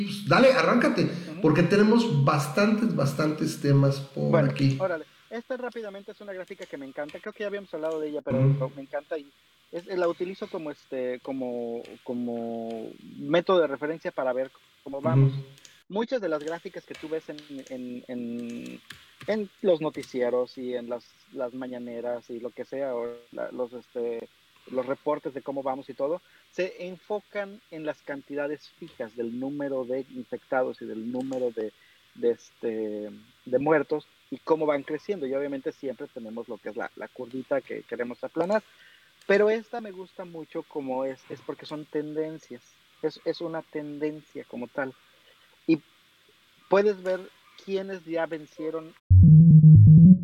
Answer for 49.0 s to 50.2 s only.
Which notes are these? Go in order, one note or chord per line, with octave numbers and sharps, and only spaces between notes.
F#2
E3
D#3
E3
D#3
D#3
G#2
D#3
E3
F#3